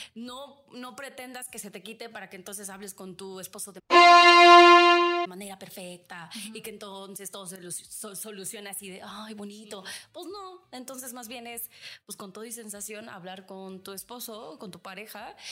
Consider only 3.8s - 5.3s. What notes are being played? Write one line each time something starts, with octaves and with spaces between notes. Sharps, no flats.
F4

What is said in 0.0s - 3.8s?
no, no pretendas que se te quite para que entonces hables con tu esposo de